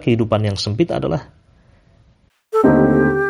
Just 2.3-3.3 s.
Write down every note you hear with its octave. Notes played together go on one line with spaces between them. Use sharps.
A4
D#2 D3 A3 C4 D#4 G4